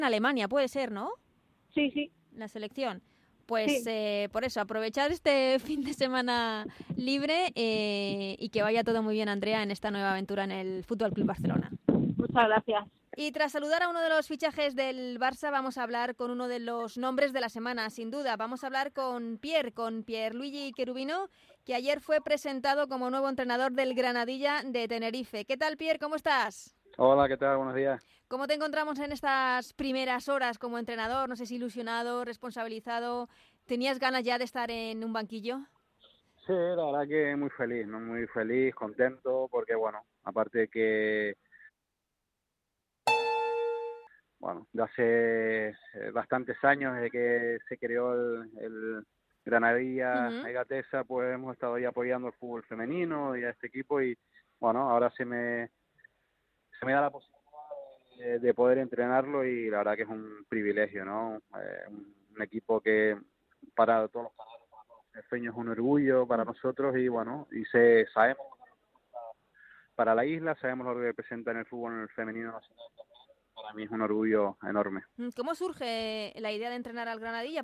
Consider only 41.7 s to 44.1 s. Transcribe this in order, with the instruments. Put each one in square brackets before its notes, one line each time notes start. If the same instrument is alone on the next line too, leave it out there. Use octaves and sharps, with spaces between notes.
[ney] A#4 [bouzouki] A5